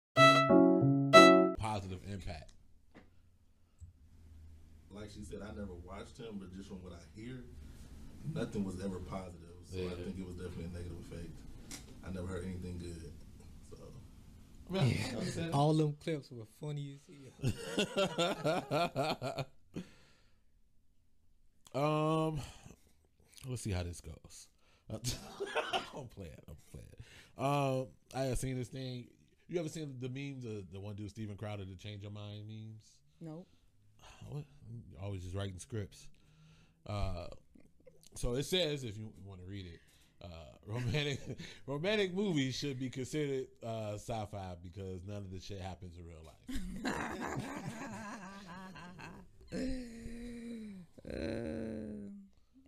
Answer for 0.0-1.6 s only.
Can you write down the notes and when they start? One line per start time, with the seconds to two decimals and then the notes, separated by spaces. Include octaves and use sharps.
0.17 C#3 E5
0.49 F#3 C#4 E4
0.81 C#3
1.14 F#3 C#4 E4 E5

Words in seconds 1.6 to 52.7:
positive impact?" like she said, I never watched him, but just from what I hear, nothing was ever positive. So Yeah. I think it was definitely a negative effect. I never heard anything good. So I mean, I said- All them clips were funny as hell. Um, let's see how this goes. I'm playing. I'm playing. Um, I have seen this thing. You ever seen the memes? The, the one dude, Steven Crowder, the change your mind memes. Nope. What? Always just writing scripts. Uh, so it says, if you want to read it, uh, romantic romantic movies should be considered uh, sci-fi because none of the shit happens in real life. Uh,